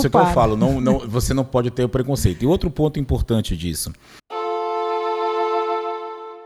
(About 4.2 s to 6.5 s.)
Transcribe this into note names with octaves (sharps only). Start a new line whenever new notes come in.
F4 A4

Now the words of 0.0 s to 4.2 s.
É isso que eu falo, não, não, você não pode ter o preconceito. E outro ponto importante disso.